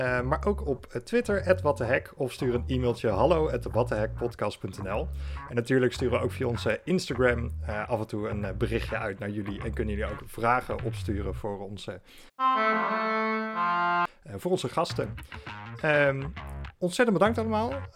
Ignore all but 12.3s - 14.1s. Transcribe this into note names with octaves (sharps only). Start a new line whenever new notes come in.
C4
A3
F3
G3
A3
F3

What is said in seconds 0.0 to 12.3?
maar ook op Twitter, @wattehek, of stuur een e-mailtje hallo. En natuurlijk sturen we ook via onze Instagram af en toe een berichtje uit naar jullie en kunnen jullie ook vragen opsturen voor onze,